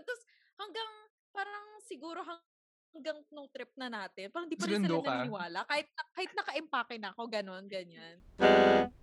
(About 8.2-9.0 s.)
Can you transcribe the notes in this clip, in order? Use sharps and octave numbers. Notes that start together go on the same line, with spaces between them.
F2 G3 G#3 B3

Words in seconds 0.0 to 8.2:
Tapos, hanggang, parang siguro hanggang nung trip na natin, parang di pa rin sila ka? naniniwala. Kahit, kahit naka-empake na ako, ganon, ganyan.